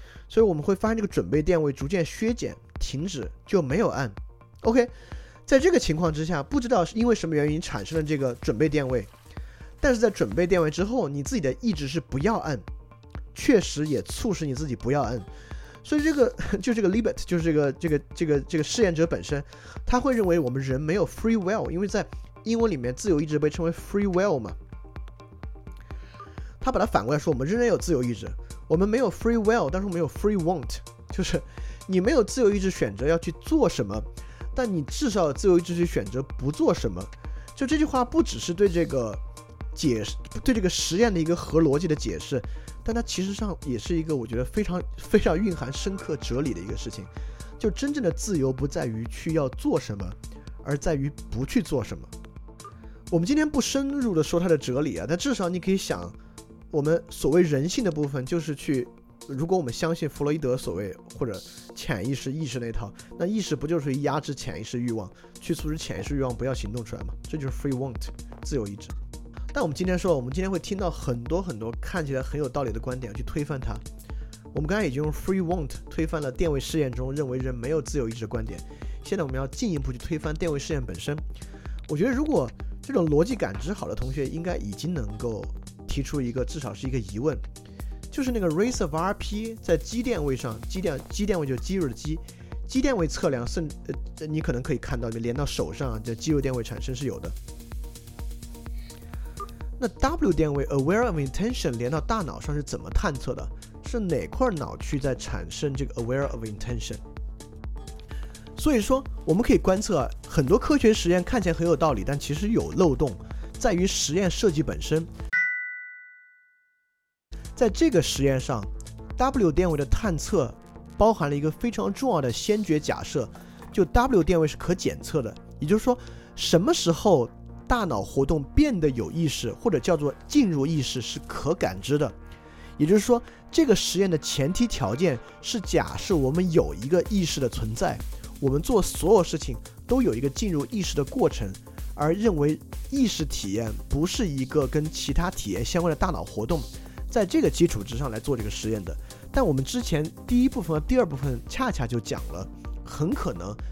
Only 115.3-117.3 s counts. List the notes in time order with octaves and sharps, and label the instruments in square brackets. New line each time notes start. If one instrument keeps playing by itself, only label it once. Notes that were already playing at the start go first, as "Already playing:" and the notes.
[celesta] F#6 A#6 B6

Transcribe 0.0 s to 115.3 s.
所以我们会发现这个准备电位逐渐削减，停止就没有按。OK，在这个情况之下，不知道是因为什么原因产生了这个准备电位，但是在准备电位之后，你自己的意志是不要按，确实也促使你自己不要摁。所以这个 就这个 limit 就是这个这个这个这个试验者本身，他会认为我们人没有 free will，因为在 英文里面自由意志被称为 free will 嘛。他把它反过来说，我们仍然有自由意志，我们没有 free will，但是我们有 free want，就是你没有自由意志选择要去做什么，但你至少有自由意志去选择不做什么。就这句话不只是对这个解释，对这个实验的一个合逻辑的解释。但它其实上也是一个我觉得非常非常蕴含深刻哲理的一个事情，就真正的自由不在于去要做什么，而在于不去做什么。我们今天不深入的说它的哲理啊，但至少你可以想，我们所谓人性的部分就是去，如果我们相信弗洛伊德所谓或者潜意识意识那套，那意识不就是压制潜意识欲望，去阻止潜意识欲望不要行动出来吗？这就是 free want 自由意志。但我们今天说，我们今天会听到很多很多看起来很有道理的观点去推翻它。我们刚才已经用 free want 推翻了电位试验中认为人没有自由意志的观点。现在我们要进一步去推翻电位试验本身。我觉得如果这种逻辑感知好的同学，应该已经能够提出一个至少是一个疑问，就是那个 race of RP 在基电位上，基电基电位就是肌肉的肌，肌电位测量，甚呃你可能可以看到就连到手上，这肌肉电位产生是有的。那 W 电位 aware of intention 连到大脑上是怎么探测的？是哪块脑区在产生这个 aware of intention？所以说，我们可以观测很多科学实验看起来很有道理，但其实有漏洞，在于实验设计本身。